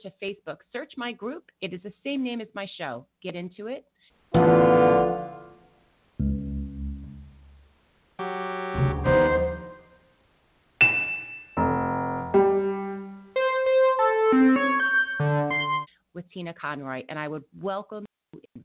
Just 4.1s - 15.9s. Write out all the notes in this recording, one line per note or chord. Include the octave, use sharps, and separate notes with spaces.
A1 D3 E3 F3 B3 F4
C#2
F#3 G4
D2 C#3
D#2 F3 G3 B3 D#4 C5
E7
F1
G3
C5
C5
A4
C4
C#5
G6
D3
C6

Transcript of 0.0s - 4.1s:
to Facebook, search my group. It is the same name as my show, Get-Intuit